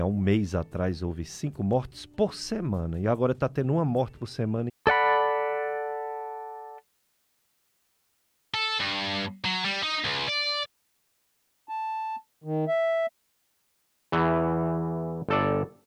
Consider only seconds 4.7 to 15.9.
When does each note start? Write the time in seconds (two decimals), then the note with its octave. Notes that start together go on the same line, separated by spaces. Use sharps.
4.87 A4 D5 F#5 B5
8.54 A4
8.80 G2
9.45 F#3
9.64 G3
9.83 D#4
10.04 C#2
10.28 D5
11.69 A5
12.44 D#3
12.68 E5
14.12 E2 E3
15.29 G1 A4 D5